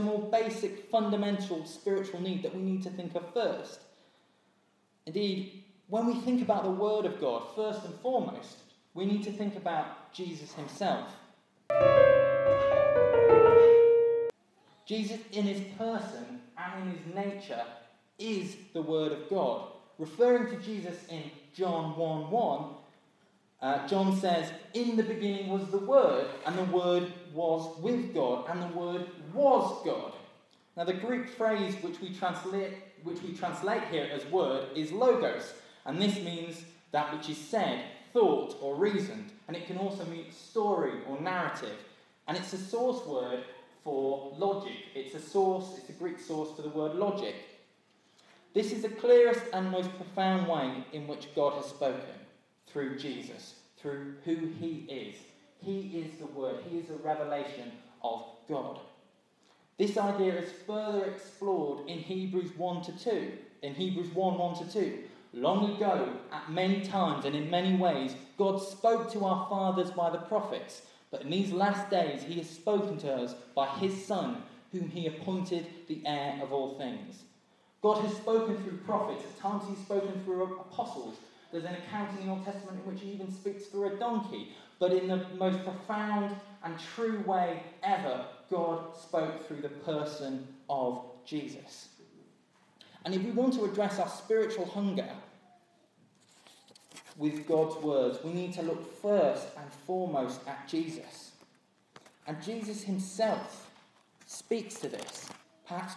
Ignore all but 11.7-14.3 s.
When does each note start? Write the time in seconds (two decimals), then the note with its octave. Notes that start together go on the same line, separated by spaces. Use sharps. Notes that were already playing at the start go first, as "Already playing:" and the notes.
Already playing: D5 E5
11.81 C#5
11.96 C5
12.46 C#5
12.71 D5
12.96 B4
13.13 A#4
13.29 A4
13.46 A#4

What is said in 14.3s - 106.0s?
Jesus, in his person and in his nature, is the Word of God. Referring to Jesus in John 1 1, Uh, John says, In the beginning was the Word, and the Word was with God, and the Word was God. Now, the Greek phrase which we translate, which we translate here as word is logos, and this means that which is said, thought, or reasoned, and it can also mean story or narrative. And it's a source word for logic. It's a source, it's a Greek source for the word logic. This is the clearest and most profound way in which God has spoken through Jesus, through who he is. He is the Word, he is a revelation of God. This idea is further explored in Hebrews 1 to 2. In Hebrews 1 1 to 2. Long ago, at many times and in many ways, God spoke to our fathers by the prophets, but in these last days he has spoken to us by his Son, whom he appointed the heir of all things. God has spoken through prophets, at times he's spoken through apostles, there's an account in the Old Testament in which he even speaks through a donkey. But in the most profound and true way ever, God spoke through the person of Jesus. And if we want to address our spiritual hunger with God's words, we need to look first and foremost at Jesus. And Jesus himself speaks to this, perhaps